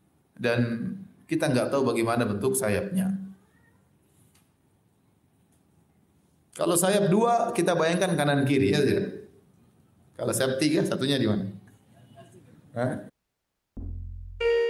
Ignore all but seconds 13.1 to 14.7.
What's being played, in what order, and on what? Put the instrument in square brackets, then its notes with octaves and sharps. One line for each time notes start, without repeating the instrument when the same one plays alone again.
[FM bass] F1
[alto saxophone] A#4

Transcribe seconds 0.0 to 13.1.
dan kita nggak tahu bagaimana bentuk sayapnya. Kalau sayap dua, kita bayangkan kanan kiri ya tidak? Kalau sayap tiga, satunya di mana?